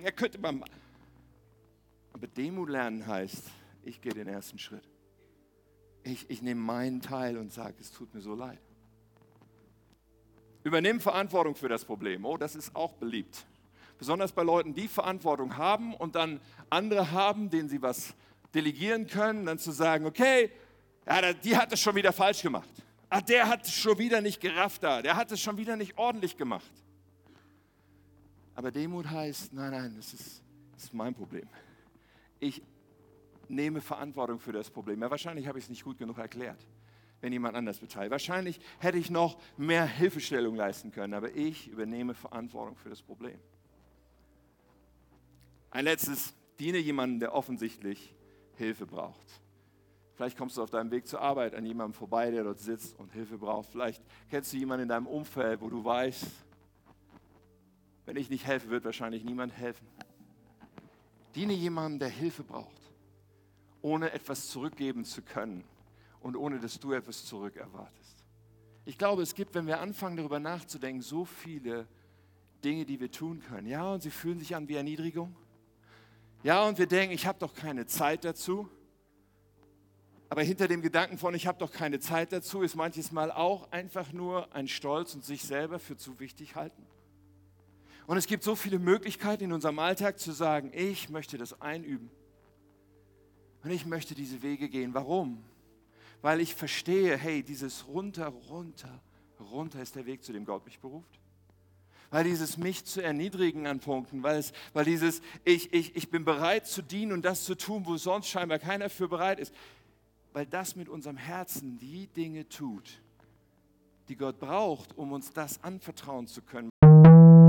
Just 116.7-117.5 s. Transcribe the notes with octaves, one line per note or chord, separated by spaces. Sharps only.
D#3
E3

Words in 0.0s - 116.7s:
Er könnte mal. Aber Demut lernen heißt, ich gehe den ersten Schritt. Ich, ich nehme meinen Teil und sage, es tut mir so leid. Übernimm Verantwortung für das Problem. Oh, das ist auch beliebt. Besonders bei Leuten, die Verantwortung haben und dann andere haben, denen sie was delegieren können, dann zu sagen, okay, ja, die hat es schon wieder falsch gemacht. Ah, der hat es schon wieder nicht gerafft da, der hat es schon wieder nicht ordentlich gemacht. Aber Demut heißt, nein, nein, das ist, das ist mein Problem. Ich nehme Verantwortung für das Problem. Ja, wahrscheinlich habe ich es nicht gut genug erklärt, wenn jemand anders beteiligt. Wahrscheinlich hätte ich noch mehr Hilfestellung leisten können, aber ich übernehme Verantwortung für das Problem. Ein letztes, diene jemandem, der offensichtlich Hilfe braucht. Vielleicht kommst du auf deinem Weg zur Arbeit an jemandem vorbei, der dort sitzt und Hilfe braucht. Vielleicht kennst du jemanden in deinem Umfeld, wo du weißt, wenn ich nicht helfe, wird wahrscheinlich niemand helfen. Diene jemandem, der Hilfe braucht, ohne etwas zurückgeben zu können und ohne dass du etwas zurück erwartest. Ich glaube, es gibt, wenn wir anfangen darüber nachzudenken, so viele Dinge, die wir tun können. Ja, und sie fühlen sich an wie Erniedrigung. Ja, und wir denken, ich habe doch keine Zeit dazu. Aber hinter dem Gedanken von, ich habe doch keine Zeit dazu, ist manches Mal auch einfach nur ein Stolz und sich selber für zu wichtig halten. Und es gibt so viele Möglichkeiten in unserem Alltag zu sagen, ich möchte das einüben. Und ich möchte diese Wege gehen. Warum? Weil ich verstehe, hey, dieses runter, runter, runter ist der Weg, zu dem Gott mich beruft. Weil dieses mich zu erniedrigen an Punkten, weil, es, weil dieses ich, ich, ich bin bereit zu dienen und das zu tun, wo sonst scheinbar keiner für bereit ist, weil das mit unserem Herzen die Dinge tut, die Gott braucht, um uns das anvertrauen zu können,